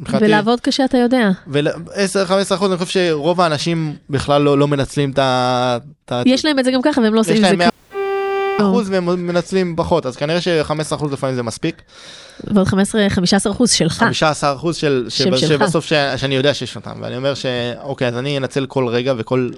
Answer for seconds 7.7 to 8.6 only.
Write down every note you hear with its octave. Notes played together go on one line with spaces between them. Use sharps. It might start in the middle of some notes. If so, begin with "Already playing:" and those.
G4